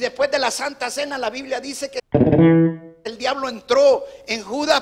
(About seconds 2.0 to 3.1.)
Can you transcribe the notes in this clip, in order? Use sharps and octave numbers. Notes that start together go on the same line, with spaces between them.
D3
B2
D#3
D3
E3